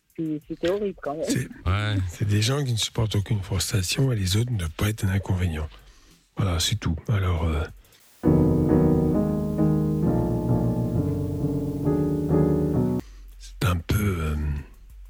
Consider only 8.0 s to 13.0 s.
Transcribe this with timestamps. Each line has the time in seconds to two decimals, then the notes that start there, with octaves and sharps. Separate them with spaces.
8.23 F1 D#2 D#3 F#3 B3
8.68 F1 D#2 D#3 F#3 B3
9.13 D#2 D#3 G#3
9.58 D#2 D#3 G#3
10.02 B1 A#2 F3
10.48 B1 A#2 F3
10.94 F#1 F#2 D3
11.39 F#1 F#2 D3
11.83 D#2 D3 F#3 D4 G#4
12.29 D#2 D3 F#3 D4 G#4
12.73 B2 F#3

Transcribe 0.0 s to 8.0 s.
c'était horrible quand même. C'est des gens qui ne supportent aucune frustration et les autres ne doivent pas être un inconvénient. Voilà, c'est tout. Alors, euh,